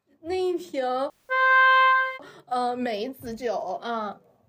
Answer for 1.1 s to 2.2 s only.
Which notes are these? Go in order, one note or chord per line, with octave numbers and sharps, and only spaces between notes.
C5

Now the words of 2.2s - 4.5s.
呃梅子酒，嗯，